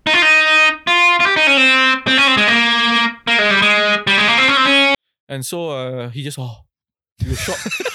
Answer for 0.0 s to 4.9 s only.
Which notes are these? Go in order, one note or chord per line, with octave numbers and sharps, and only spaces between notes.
D#4
F4
D#4
F4
F4
G4
D#4
C#4
C4
C4
C#4
C4
G#3
A#3
A#3
G#3
G3
G#3
G3
G#3
A#3
C4
C#4
C4
C#4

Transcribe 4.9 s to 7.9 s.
And so uh, he just oh, he was shocked.